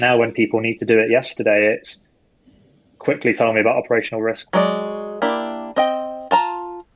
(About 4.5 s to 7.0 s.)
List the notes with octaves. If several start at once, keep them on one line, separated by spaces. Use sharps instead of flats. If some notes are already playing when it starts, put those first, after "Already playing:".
F#3 G#3 D5
A#3 D4 E4 G4
C4 D#5 G5
F4 A5 A#5